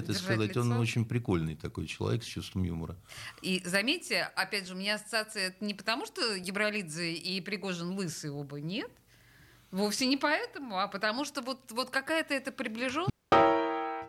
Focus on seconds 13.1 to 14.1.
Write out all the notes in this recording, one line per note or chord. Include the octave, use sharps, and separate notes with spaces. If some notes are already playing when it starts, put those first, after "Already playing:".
E4 A#4 C#5 G5 D#6 E6